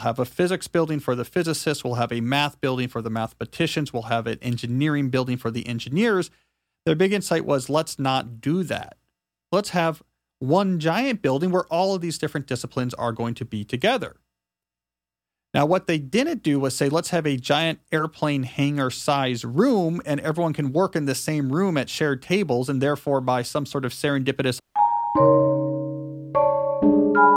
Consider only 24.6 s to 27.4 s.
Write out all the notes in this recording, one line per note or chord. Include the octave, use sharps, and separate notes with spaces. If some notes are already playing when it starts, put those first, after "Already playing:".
G#5 A#5
C#3 D#4 A#4 C#5 C6
C#5 D5 A5 C#6
G3 G#3 D4
G#5 B5 F6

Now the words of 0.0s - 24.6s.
have a physics building for the physicists, we'll have a math building for the mathematicians, we'll have an engineering building for the engineers. Their big insight was let's not do that. Let's have one giant building where all of these different disciplines are going to be together. Now, what they didn't do was say, let's have a giant airplane hangar size room and everyone can work in the same room at shared tables. And therefore, by some sort of serendipitous